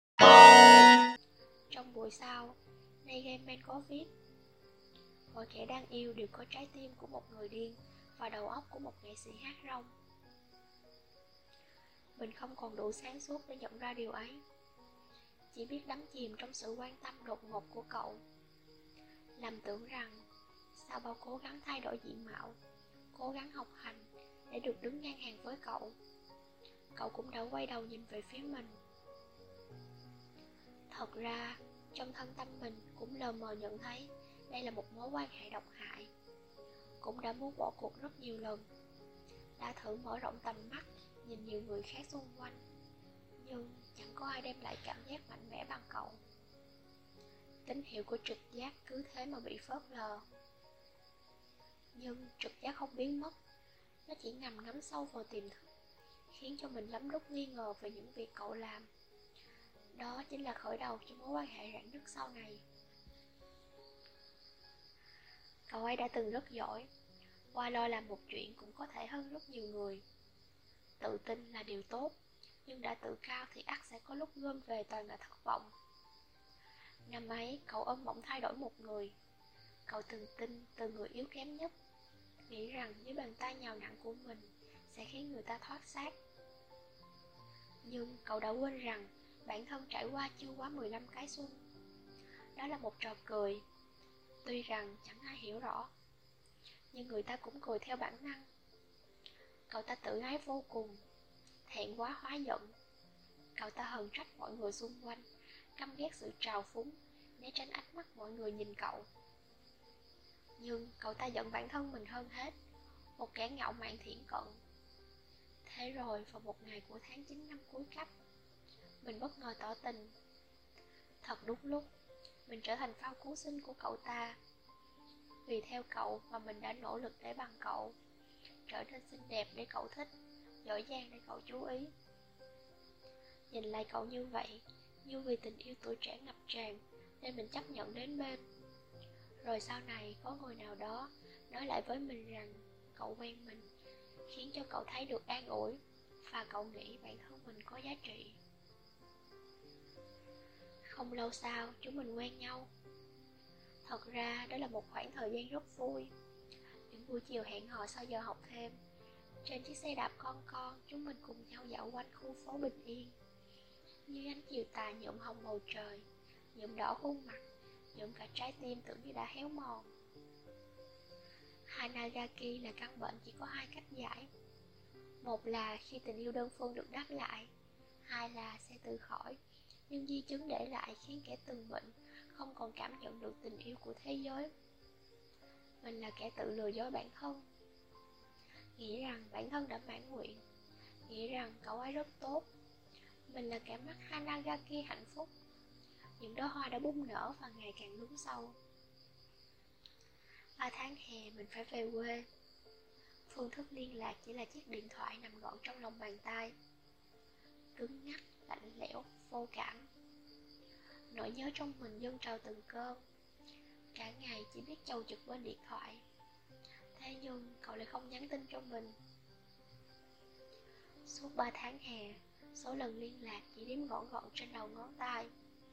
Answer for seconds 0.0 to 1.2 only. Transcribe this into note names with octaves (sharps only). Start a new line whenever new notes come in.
F#2 B3 D#5 A#5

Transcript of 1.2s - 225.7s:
Trong buổi sau Nay Gaiman có viết Mọi kẻ đang yêu đều có trái tim của một người điên. Và đầu óc của một nghệ sĩ hát rong. Mình không còn đủ sáng suốt để nhận ra điều ấy. Chỉ biết đắm chìm trong sự quan tâm đột ngột của cậu. Làm tưởng rằng, sau bao cố gắng thay đổi diện mạo, Cố gắng học hành Để được đứng ngang hàng với cậu Cậu cũng đã quay đầu nhìn về phía mình. Thật ra, Trong thân tâm mình cũng lờ mờ nhận thấy đây là một mối quan hệ độc hại. Cũng đã muốn bỏ cuộc rất nhiều lần. Đã thử mở rộng tầm mắt, Nhìn nhiều người khác xung quanh, Nhưng chẳng có ai đem lại cảm giác mạnh mẽ bằng cậu. Tín hiệu của trực giác cứ thế mà bị phớt lờ. Nhưng trực giác không biến mất, Nó chỉ nằm ngắm sâu vào tiềm thức, Khiến cho mình lắm lúc nghi ngờ về những việc cậu làm. Đó chính là khởi đầu cho mối quan hệ rạn nứt sau này. Cậu ấy đã từng rất giỏi. Qua lo làm một chuyện cũng có thể hơn rất nhiều người. Tự tin là điều tốt, Nhưng đã tự cao thì ắt sẽ có lúc gom về toàn là thất vọng. Năm ấy, cậu ôm mộng thay đổi một người. Cậu từng tin từ người yếu kém nhất. Nghĩ rằng với bàn tay nhào nặng của mình Sẽ khiến người ta thoát xác. Nhưng cậu đã quên rằng Bản thân trải qua chưa quá 15 cái xuân. Đó là một trò cười Tuy rằng chẳng ai hiểu rõ, Nhưng người ta cũng cười theo bản năng. Cậu ta tự ái vô cùng, Thẹn quá hóa giận. Cậu ta hờn trách mọi người xung quanh, Căm ghét sự trào phúng, Né tránh ánh mắt mọi người nhìn cậu. Nhưng cậu ta giận bản thân mình hơn hết, Một kẻ ngạo mạn thiện cận. Thế rồi vào một ngày của tháng 9 năm cuối cấp, Mình bất ngờ tỏ tình. Thật đúng lúc mình trở thành phao cứu sinh của cậu ta. Vì theo cậu mà mình đã nỗ lực để bằng cậu. Trở nên xinh đẹp để cậu thích, Giỏi giang để cậu chú ý. Nhìn lại cậu như vậy, Như vì tình yêu tuổi trẻ ngập tràn, Nên mình chấp nhận đến bên. Rồi sau này, có người nào đó Nói lại với mình rằng Cậu quen mình, Khiến cho cậu thấy được an ủi Và cậu nghĩ bản thân mình có giá trị. Không lâu sau chúng mình quen nhau. Thật ra, đó là một khoảng thời gian rất vui. Những buổi chiều hẹn hò sau giờ học thêm, Trên chiếc xe đạp con con, Chúng mình cùng nhau dạo quanh khu phố bình yên. Như ánh chiều tà nhuộm hồng bầu trời, Nhuộm đỏ khuôn mặt, Nhuộm cả trái tim tưởng như đã héo mòn. Hanagaki là căn bệnh chỉ có hai cách giải. Một là khi tình yêu đơn phương được đáp lại, Hai là sẽ tự khỏi. Nhưng di chứng để lại khiến kẻ từng bệnh Không còn cảm nhận được tình yêu của thế giới. Mình là kẻ tự lừa dối bản thân. Nghĩ rằng bản thân đã mãn nguyện. Nghĩ rằng cậu ấy rất tốt. Mình là kẻ mắt Hanagaki hạnh phúc. Những đóa hoa đã bung nở và ngày càng lún sâu. Ba tháng hè mình phải về quê. Phương thức liên lạc chỉ là chiếc điện thoại nằm gọn trong lòng bàn tay. Cứng ngắc, lạnh lẽo, vô cảm. Nỗi nhớ trong mình dâng trào từng cơn. Cả ngày chỉ biết chầu trực bên điện thoại. Thế nhưng cậu lại không nhắn tin cho mình. Suốt 3 tháng hè Số lần liên lạc chỉ đếm gọn gọn trên đầu ngón tay.